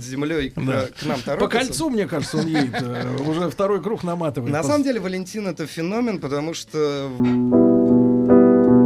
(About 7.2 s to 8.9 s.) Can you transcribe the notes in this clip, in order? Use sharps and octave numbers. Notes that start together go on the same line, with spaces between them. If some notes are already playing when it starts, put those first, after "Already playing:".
Already playing: B2
G3 B3 E4
B2
G3 B3 E4
B2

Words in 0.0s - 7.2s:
землей к, Да. к нам По торопится. кольцу, мне кажется, он едет. э, Уже второй круг наматывает. На самом деле Валентин это феномен, потому что